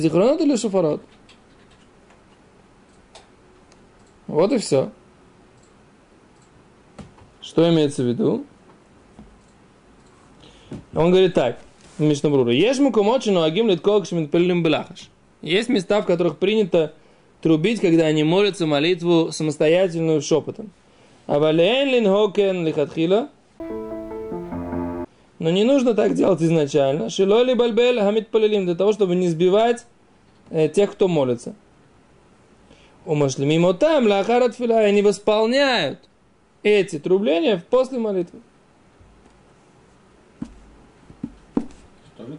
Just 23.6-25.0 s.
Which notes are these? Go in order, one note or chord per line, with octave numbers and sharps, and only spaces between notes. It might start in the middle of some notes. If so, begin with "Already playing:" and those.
Already playing: E4
A3
E4
A4
F3
F2
F2